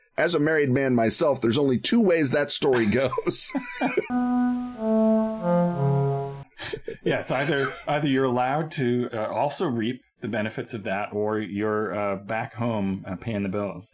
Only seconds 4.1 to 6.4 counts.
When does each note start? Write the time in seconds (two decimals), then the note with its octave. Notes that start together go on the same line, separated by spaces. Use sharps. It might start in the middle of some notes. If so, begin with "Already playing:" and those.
Already playing: B3
4.76 A3
5.40 F3
5.72 C#3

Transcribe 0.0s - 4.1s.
as a married man myself, there's only two ways that story goes.